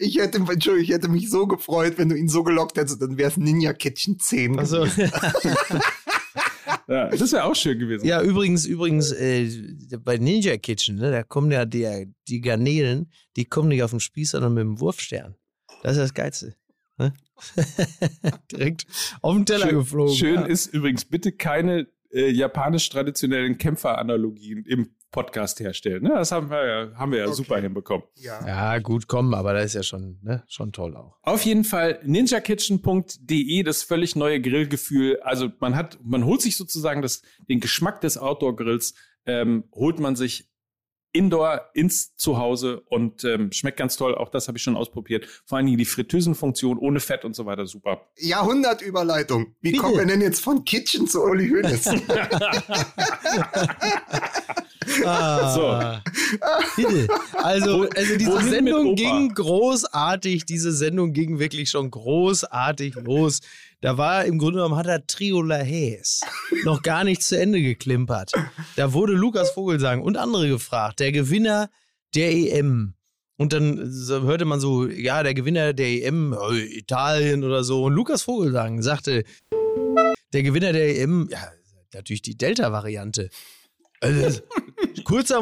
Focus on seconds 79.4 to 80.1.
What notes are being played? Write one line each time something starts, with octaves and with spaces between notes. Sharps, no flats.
A4
C4
E5